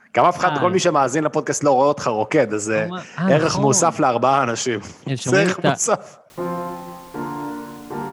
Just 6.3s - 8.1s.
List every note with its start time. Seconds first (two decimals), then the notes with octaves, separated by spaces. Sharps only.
6.38 F3 C4 F4
7.14 D3 A#3 D4 F4
7.90 D3 G3 A#3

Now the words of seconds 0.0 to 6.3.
גם אף אחד, אה. כל מי שמאזין לפודקאסט לא רואה אותך רוקד, אז זה אה, ערך נכון. מוסף לארבעה אנשים. זה ערך. מוסף.